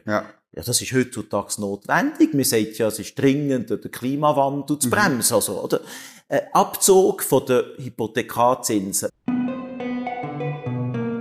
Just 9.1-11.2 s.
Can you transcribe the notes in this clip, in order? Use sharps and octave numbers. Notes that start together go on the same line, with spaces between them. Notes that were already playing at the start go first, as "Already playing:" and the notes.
B3
C5
B3
F#5
D3
B4
B2
A#3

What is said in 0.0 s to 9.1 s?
Ja. Ja, das ist heutzutage notwendig. Man sagt ja, es ist dringend, den Klimawandel zu mhm. bremsen, also, oder? Äh, Abzug von den Hypothekarzinsen.